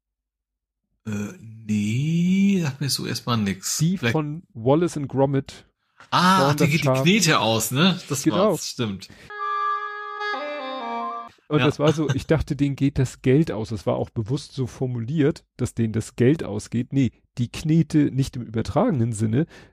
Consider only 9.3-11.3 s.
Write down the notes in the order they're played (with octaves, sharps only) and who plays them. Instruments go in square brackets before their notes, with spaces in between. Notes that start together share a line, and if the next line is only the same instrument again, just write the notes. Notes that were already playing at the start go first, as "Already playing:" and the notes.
Already playing: [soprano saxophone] G#4
[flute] D6
[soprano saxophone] G#4
C4
D4
C4
A#3
[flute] C6
D6